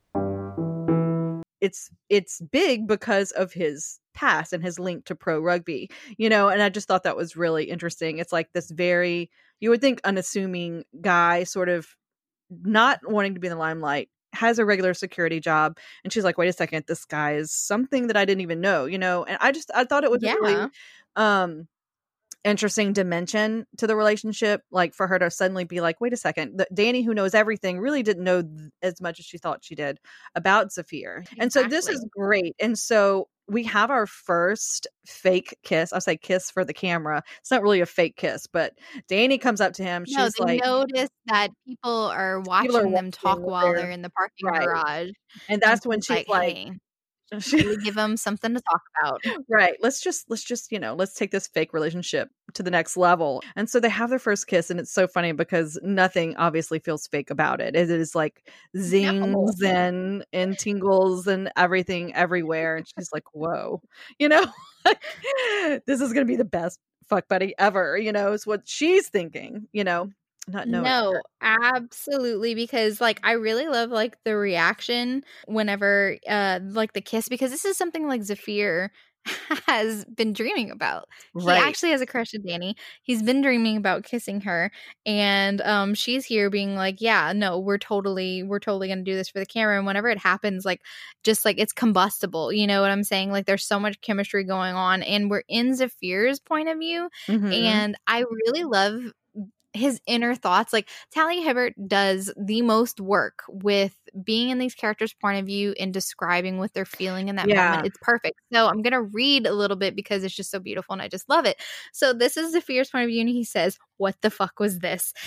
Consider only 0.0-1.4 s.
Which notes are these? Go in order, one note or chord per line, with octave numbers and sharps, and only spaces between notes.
G2
E3
E3